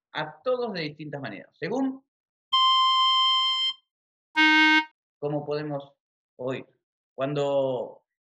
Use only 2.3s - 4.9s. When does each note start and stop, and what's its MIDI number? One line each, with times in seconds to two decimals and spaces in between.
2.53 3.69 84
4.36 4.78 63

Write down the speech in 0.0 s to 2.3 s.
a todos de distintas maneras, según